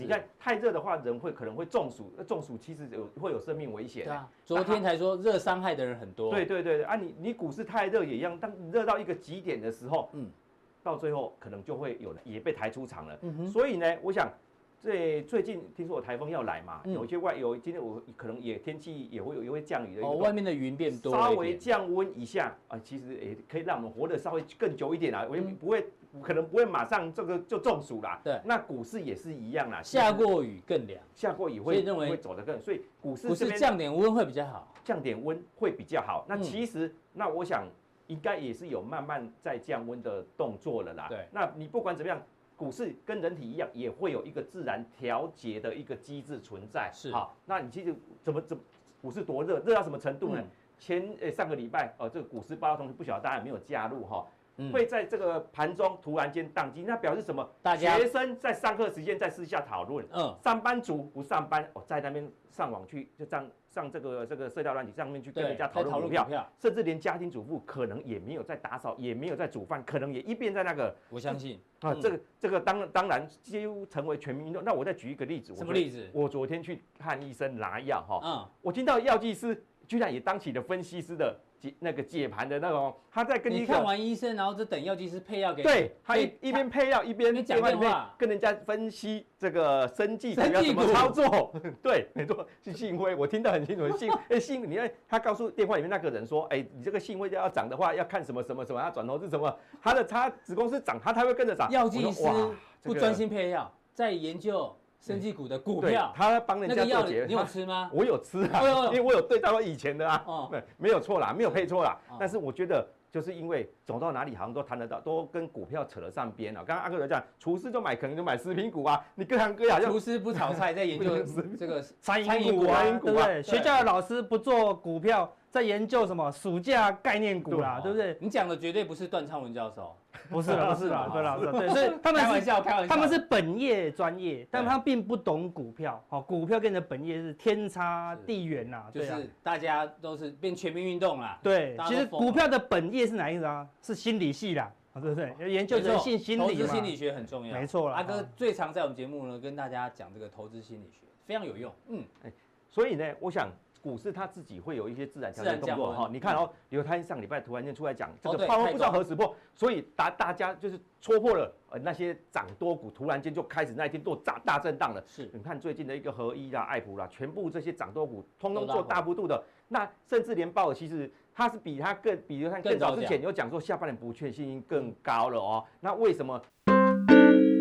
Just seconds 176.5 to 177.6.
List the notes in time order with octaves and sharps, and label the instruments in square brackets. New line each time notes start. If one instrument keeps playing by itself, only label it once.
[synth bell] G3 [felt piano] C4
[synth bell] C4 D#4 A4 C5 [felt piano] D4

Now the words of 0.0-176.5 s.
你看太热的话，人会可能会中暑，那中暑其实有会有生命危险。对啊，昨天才说热伤害的人很多。对对对啊，你你股市太热也一样，当热到一个极点的时候，嗯。到最后可能就会有也被抬出场了，嗯、哼所以呢，我想这最近听说有台风要来嘛，嗯、有一些外有今天我可能也天气也会有也会降雨的，哦，外面的云变多，稍微降温一下啊，其实也可以让我们活得稍微更久一点啊，我也不会、嗯、可能不会马上这个就中暑啦。对，那股市也是一样啦，下过雨更凉，下过雨会认为会走得更，所以股市不是降点温会比较好，降点温会比较好。那其实、嗯、那我想。应该也是有慢慢在降温的动作了啦。对，那你不管怎么样，股市跟人体一样，也会有一个自然调节的一个机制存在。是，好，那你其实怎么怎么股市多热，热到什么程度呢？嗯、前诶、欸、上个礼拜，呃，这个股市报道同学不晓得大家有没有加入哈？会在这个盘中突然间宕机，那表示什么？大家学生在上课时间在私下讨论，嗯，上班族不上班，哦，在那边上网去就这样上这个这个社交软体上面去跟人家讨论股票，甚至连家庭主妇可能也没有在打扫，也没有在煮饭，可能也一边在那个。我相信啊，这个这个当当然几乎成为全民运动。那我再举一个例子，什么例子？我昨天去看医生拿药哈，嗯，我听到药剂师居然也当起了分析师的。那个解盘的那种，他在跟你看完医生，然后就等药剂师配药给你。对，他一一边配药一边讲电话，跟人家分析这个生技要怎么操作。对，没错，是信辉，我听得很清楚。信哎信，你看他告诉电话里面那个人说，哎，你这个信辉要涨的话，要看什么什么什么，要转头是什么，他的他子公司涨，他他会跟着涨。药剂师不专心配药，在研究。生技股的股票，他帮人家做结，你有吃吗？我有吃啊， 因为我有对照过以前的啊，对，没有错啦，没有配错啦。但是我觉得，就是因为走到哪里好像都谈得到，都跟股票扯得上边了。刚刚阿哥有讲，厨师就买，可能就买食品股啊。你各行各业，厨师不炒菜，在研究这个餐饮股啊，对不对？学校的老师不做股票。在研究什么暑假概念股啦，对不对？你讲的绝对不是段昌文教授，不是 不是啦，对啦，对，所以他们开玩笑，开玩笑，他们是本业专业，但他并不懂股票。好，股票跟你的本业是天差地远呐，就是大家都是变全民运动啦。对，其实股票的本业是哪一个啊？是心理系啦，对不对？要研究人性心理，投资心理学很重要，没错啦。阿哥最常在我们节目呢跟大家讲这个投资心理学，非常有用。嗯，哎所以呢，我想。股市它自己会有一些自然调节动作哈，你看哦，刘泰上礼拜突然间出来讲这个泡沫不知道何时破，所以大大家就是戳破了呃那些涨多股，突然间就开始那一天做大大震荡了。是，你看最近的一个合一啦、爱普啦，全部这些涨多股通通做大幅度的，那甚至连鲍尔其实他是比他更，比如看更早之前有讲说下半年不确定性更高了哦。那为什么？